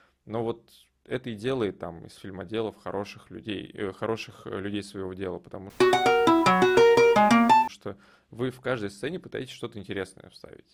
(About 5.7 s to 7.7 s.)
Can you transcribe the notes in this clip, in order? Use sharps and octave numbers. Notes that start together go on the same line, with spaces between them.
F#4
F#5
A#4
E4
F#3
F#4
A#4
A#4
G#3
A#3
A5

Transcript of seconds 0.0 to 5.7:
Но вот это и делает там из фильмоделов хороших людей, э, хороших э, людей своего дела, потому